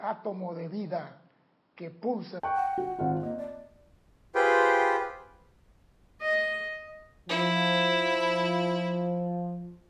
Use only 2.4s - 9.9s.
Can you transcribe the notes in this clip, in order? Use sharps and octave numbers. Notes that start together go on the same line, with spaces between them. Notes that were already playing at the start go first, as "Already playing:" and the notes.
G5 C#6 F#6
F#5
F#4
G#1 F4
A#3 D#5
D5
F4 G4 G#4 B4 C5 G5
D#5
F3 E4